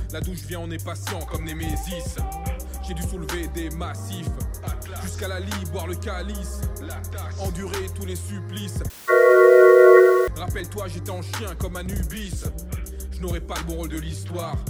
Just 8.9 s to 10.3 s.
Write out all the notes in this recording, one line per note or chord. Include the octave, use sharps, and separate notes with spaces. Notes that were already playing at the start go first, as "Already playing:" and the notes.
F#4 A#4 B4 D#5 E5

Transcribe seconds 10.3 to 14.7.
Rappelle-toi, j'étais en chien comme Anubis. Je n'aurais pas le bon rôle de l'histoire.